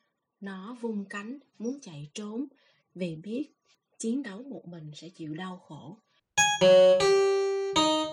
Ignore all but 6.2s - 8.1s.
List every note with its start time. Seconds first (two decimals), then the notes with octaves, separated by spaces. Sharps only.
6.38 G#5
6.61 F#3
7.00 G4
7.76 D#4